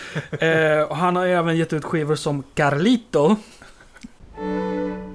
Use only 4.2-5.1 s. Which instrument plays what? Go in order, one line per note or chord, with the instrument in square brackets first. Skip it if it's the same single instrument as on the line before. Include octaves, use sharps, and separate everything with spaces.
[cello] F#3 [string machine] D4 B4 [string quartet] A4